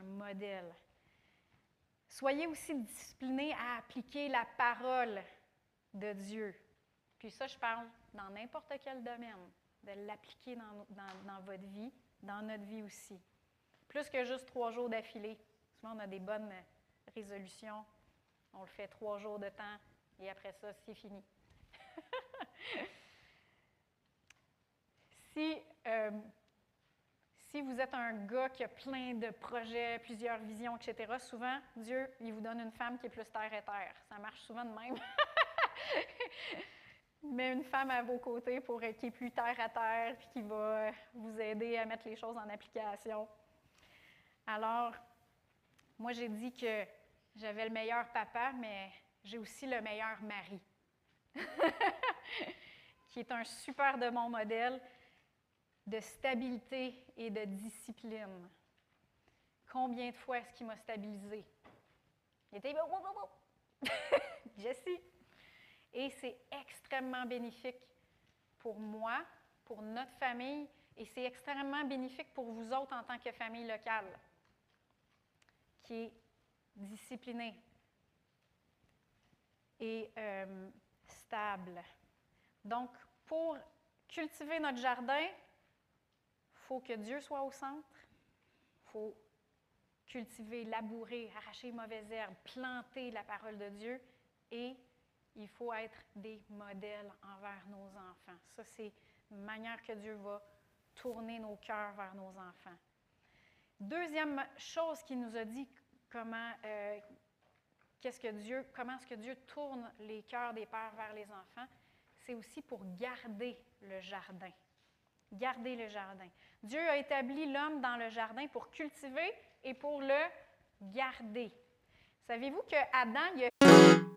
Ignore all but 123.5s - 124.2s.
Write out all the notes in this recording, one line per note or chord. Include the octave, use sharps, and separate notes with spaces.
E3 F#3 C#4 G#4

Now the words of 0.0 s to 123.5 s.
modèle. Soyez aussi disciplinés à appliquer la parole de Dieu. Puis ça, je parle dans n'importe quel domaine, de l'appliquer dans, dans, votre vie, dans notre vie aussi. Plus que juste trois jours d'affilée. Souvent, on a des bonnes résolutions. On le fait trois jours de temps et après ça, c'est fini. si, euh, si vous êtes un gars qui a plein de projets, plusieurs visions, etc., souvent, Dieu, il vous donne une femme qui est plus terre et terre. Ça marche souvent de même. Mais une femme à vos côtés pour, qui est plus terre à terre, puis qui va vous aider à mettre les choses en application. Alors, moi, j'ai dit que j'avais le meilleur papa, mais j'ai aussi le meilleur mari, qui est un super de mon modèle de stabilité et de discipline. Combien de fois est-ce qu'il m'a stabilisé? Il était Jessie. Et c'est extrêmement bénéfique pour moi, pour notre famille, et c'est extrêmement bénéfique pour vous autres en tant que famille locale, qui est disciplinée et euh, stable. Donc, pour cultiver notre jardin, faut que Dieu soit au centre. Il faut cultiver, labourer, arracher les mauvaises herbes, planter la parole de Dieu et il faut être des modèles envers nos enfants. Ça, c'est une manière que Dieu va tourner nos cœurs vers nos enfants. Deuxième chose qu'il nous a dit, comment, euh, qu'est-ce que Dieu, comment est-ce que Dieu tourne les cœurs des pères vers les enfants, c'est aussi pour garder le jardin. Garder le jardin. Dieu a établi l'homme dans le jardin pour cultiver et pour le garder. Savez-vous que Adam il a